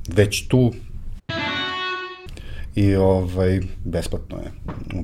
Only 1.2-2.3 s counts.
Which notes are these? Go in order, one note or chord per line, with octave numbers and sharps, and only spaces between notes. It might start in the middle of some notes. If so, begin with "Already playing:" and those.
E4
D4
F#4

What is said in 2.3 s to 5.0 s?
i ovaj, besplatno je u